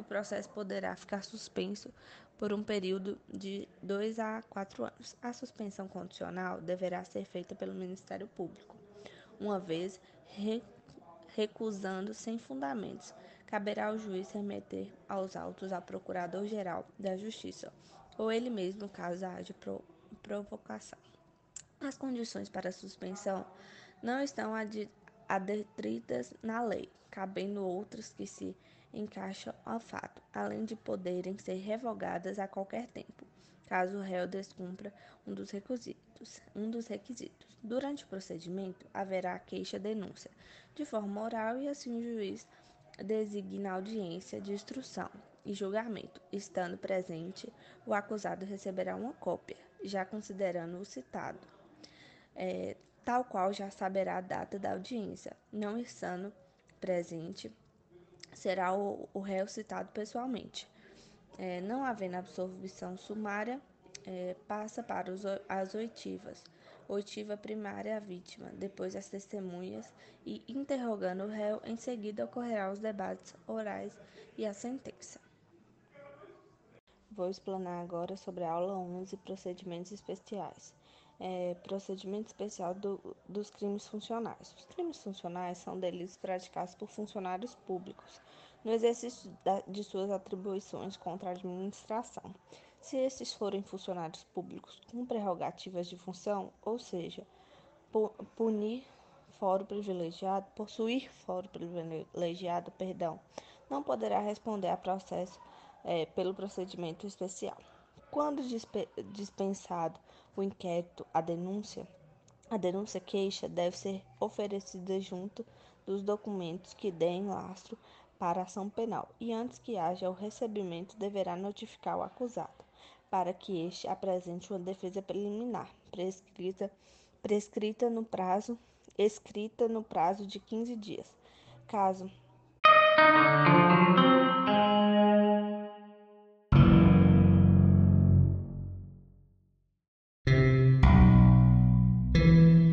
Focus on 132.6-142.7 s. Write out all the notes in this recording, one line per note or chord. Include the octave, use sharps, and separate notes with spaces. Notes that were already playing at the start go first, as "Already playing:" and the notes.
D#5
D#4
D3
F3
F#3
C4
G#3
F#1 E3
C3
B1
E3